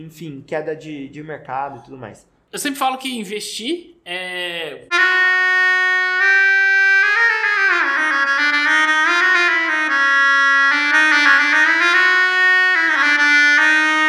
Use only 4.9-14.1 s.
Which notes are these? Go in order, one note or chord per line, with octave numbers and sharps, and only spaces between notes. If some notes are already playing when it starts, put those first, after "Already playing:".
F4
F#4
G4
G#4
A#4
A4
G#4
G4
F4
C#4
D#4
C#4
C#4
D4
D4
D#4
D#4
F4
F#4
F4
E4
D#4
C#4
D4
D#4
D4
C#4
D4
D#4
E4
F4
F#4
E4
D#4
C#4
D4
D4
D#4